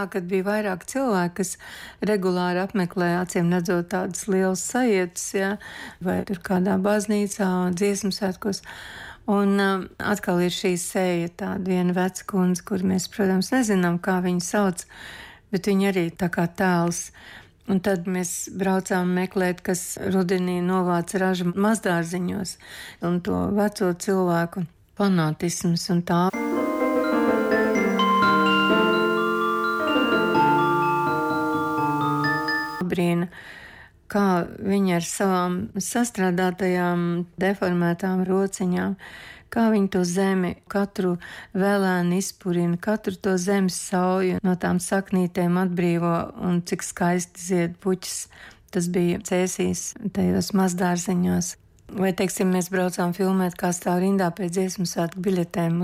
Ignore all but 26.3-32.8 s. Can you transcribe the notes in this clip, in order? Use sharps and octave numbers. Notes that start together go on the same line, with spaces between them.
A#3 D4 C7
F4
C4 D#4 C6
C4 D#4 C7
C4 D#4
F6
A#3 D4
A3 C4 C7
A3 C4 A6
C4
G3 A#3 C7
C6
D#3 G3 F6
F7
F3 A3 F7
F6
D6
D6
F6
D#4
D4 F7
C4
A#3
F3 A3 F6
D3 F3 A5
D6
A5
D#3 F6
D#3 F6
D#3 D6
D3 A5
D3 D#6
D#3 A6
A6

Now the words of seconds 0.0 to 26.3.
ka bija vairāk cilvēku, kas regulāri apmeklēja, acīm redzot, tādas lielas sajietas, ja, vai tur kādā baznīcā, dziesmu svētkos. Un um, atkal ir šī sēja, tāda viena veca kundze, kur mēs, protams, nezinām, kā viņu sauc, bet viņa arī tā kā tēls. Un tad mēs braucām meklēt, kas rudenī novāca ražu mazdārziņos, un to veco cilvēku fanātisms un tā